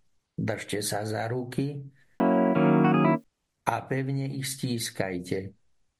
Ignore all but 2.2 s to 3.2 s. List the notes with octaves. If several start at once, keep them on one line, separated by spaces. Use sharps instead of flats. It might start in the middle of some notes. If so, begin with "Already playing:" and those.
Already playing: F#3 A#3 C#4 E4
D#3 F#3 A#3 C#4
F#4
G#4
E4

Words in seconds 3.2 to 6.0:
a pevne ich stískajte.